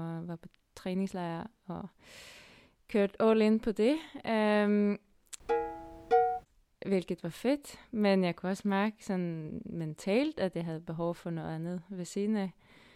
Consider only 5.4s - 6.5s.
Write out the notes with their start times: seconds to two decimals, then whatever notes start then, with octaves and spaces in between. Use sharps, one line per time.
5.49 E4 A#4 E5 G#5
6.11 A#4 F#5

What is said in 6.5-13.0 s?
hvilket var fedt, men jeg kunne også mærke sådan mentalt, at jeg havde behov for noget andet ved siden af.